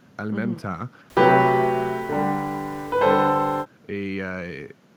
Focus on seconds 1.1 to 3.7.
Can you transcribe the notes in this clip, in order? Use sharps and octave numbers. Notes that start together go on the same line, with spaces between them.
C3 F#3 A3 G4 B4
D3 G3
B4
D3 G3 A4 C5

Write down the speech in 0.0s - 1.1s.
à la même mm-hmm. temps.